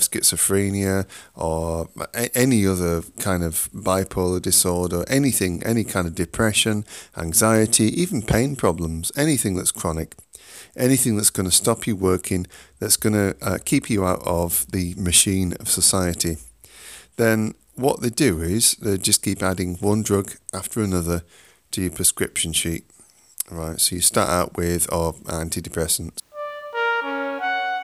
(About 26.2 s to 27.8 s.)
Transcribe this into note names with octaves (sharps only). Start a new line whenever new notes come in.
D5
A#4
C#4
F#5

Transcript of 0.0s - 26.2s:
schizophrenia or any other kind of bipolar disorder, anything, any kind of depression, anxiety, even pain problems, anything that's chronic, anything that's going to stop you working, that's going to uh, keep you out of the machine of society, then what they do is they just keep adding one drug after another to your prescription sheet. Right, so you start out with oh, antidepressants,